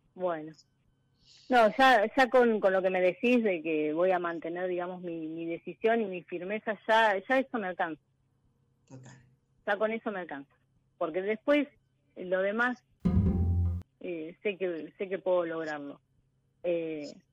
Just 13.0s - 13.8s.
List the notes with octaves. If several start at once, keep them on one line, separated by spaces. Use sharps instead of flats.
E2
G2
F2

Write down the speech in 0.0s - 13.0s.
Bueno. No, ya, ya con, con lo que me decís de que voy a mantener, digamos, mi, mi decisión y mi firmeza, ya, ya eso me alcanza. Total. Ya con eso me alcanza. Porque después, lo demás,